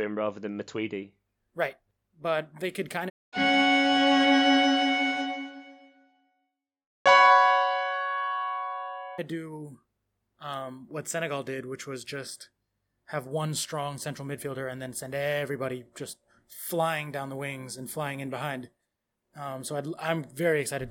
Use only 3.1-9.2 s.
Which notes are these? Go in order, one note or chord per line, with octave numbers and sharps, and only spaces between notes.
C#4 F#5
C#5 F#5 B5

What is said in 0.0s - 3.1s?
him rather than Matuidi. Right, but they could kind